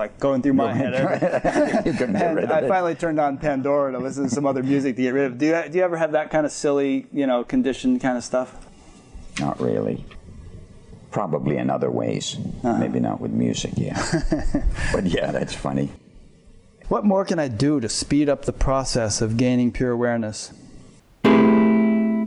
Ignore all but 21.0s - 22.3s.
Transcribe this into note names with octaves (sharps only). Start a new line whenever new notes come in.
A3 C4 E4 G4 G#4 B4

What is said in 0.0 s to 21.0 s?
like going through my head. you couldn't get rid of I finally turned on Pandora to listen to some other music to get rid of. Do you do you ever have that kind of silly, you know, conditioned kind of stuff? Not really. Probably in other ways. Uh-huh. Maybe not with music, yeah. but yeah, that's funny. What more can I do to speed up the process of gaining pure awareness?